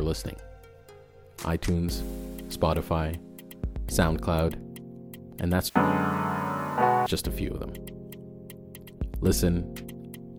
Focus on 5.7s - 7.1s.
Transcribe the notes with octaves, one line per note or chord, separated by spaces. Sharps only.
F#2 D3 G#3 B3 D4
B2 G#3 B3 F#4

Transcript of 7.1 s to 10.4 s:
just a few of them. Listen,